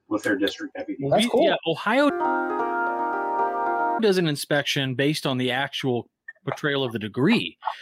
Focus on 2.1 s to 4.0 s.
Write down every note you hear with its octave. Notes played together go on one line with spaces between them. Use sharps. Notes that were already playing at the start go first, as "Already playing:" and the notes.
Already playing: F4 G4
C4 D#4
G#4
A#3 A#4
D5
D#4
G4
A#3 G4
F4
D#4